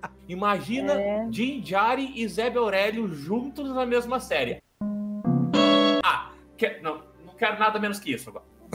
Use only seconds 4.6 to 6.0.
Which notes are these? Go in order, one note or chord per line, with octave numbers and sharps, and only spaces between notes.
G#3
C#3 F3 A#3 B3
G#3 D4 B4 C#5 D5 E5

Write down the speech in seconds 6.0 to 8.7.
Ah, que- não, não quero nada menos que isso agora.